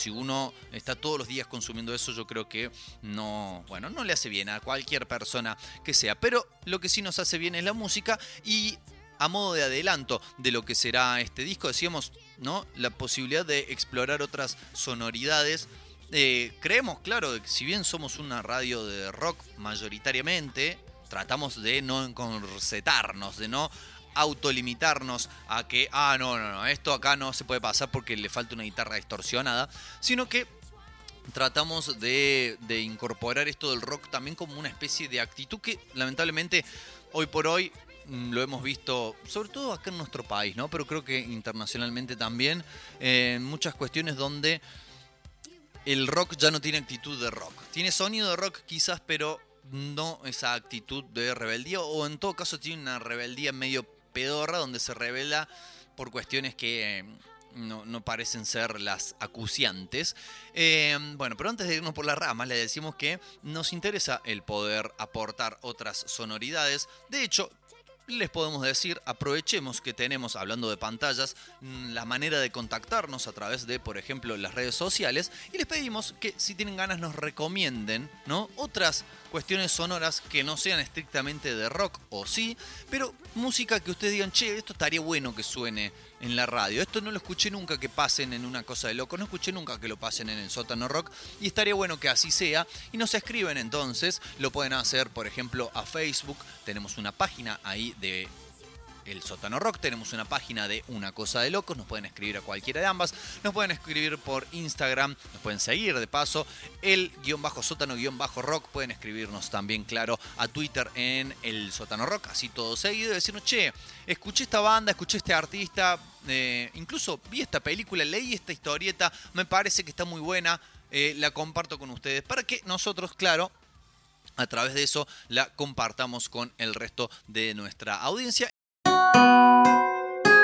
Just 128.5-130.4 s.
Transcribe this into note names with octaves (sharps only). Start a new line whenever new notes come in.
F#4
B3
C5
G#4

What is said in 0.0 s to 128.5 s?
Si uno está todos los días consumiendo eso, yo creo que no, bueno, no le hace bien a cualquier persona que sea. Pero lo que sí nos hace bien es la música y a modo de adelanto de lo que será este disco, decíamos, ¿no? La posibilidad de explorar otras sonoridades. Eh, creemos, claro, que si bien somos una radio de rock mayoritariamente, tratamos de no encorsetarnos, de no autolimitarnos a que, ah, no, no, no, esto acá no se puede pasar porque le falta una guitarra distorsionada, sino que tratamos de, incorporar esto del rock también como una especie de actitud que lamentablemente hoy por hoy lo hemos visto, sobre todo acá en nuestro país, ¿no? Pero creo que internacionalmente también, eh, muchas cuestiones donde el rock ya no tiene actitud de rock. Tiene sonido de rock quizás, pero no esa actitud de rebeldía, o en todo caso tiene una rebeldía medio pedorra donde se revela por cuestiones que eh, no, no parecen ser las acuciantes. Eh, bueno, pero antes de irnos por las ramas, le decimos que nos interesa el poder aportar otras sonoridades. De hecho, les podemos decir, aprovechemos que tenemos, hablando de pantallas, mm, la manera de contactarnos a través de, por ejemplo, las redes sociales y les pedimos que si tienen ganas nos recomienden, ¿no? Otras cuestiones sonoras que no sean estrictamente de rock o sí, pero música que ustedes digan, che, esto estaría bueno que suene en la radio. Esto no lo escuché nunca que pasen en una cosa de loco, no escuché nunca que lo pasen en el sótano rock y estaría bueno que así sea. Y nos escriben entonces, lo pueden hacer por ejemplo a Facebook, tenemos una página ahí de el Sótano Rock. Tenemos una página de Una Cosa de Locos. Nos pueden escribir a cualquiera de ambas. Nos pueden escribir por Instagram. Nos pueden seguir de paso. El guion bajo sótano guion bajo rock. Pueden escribirnos también, claro, a Twitter en el Sótano Rock. Así todo seguido. Y decirnos, che, escuché esta banda, escuché este artista. eh, incluso vi esta película, leí esta historieta. Me parece que está muy buena. eh, la comparto con ustedes. Para que nosotros, claro, a través de eso la compartamos con el resto de nuestra audiencia.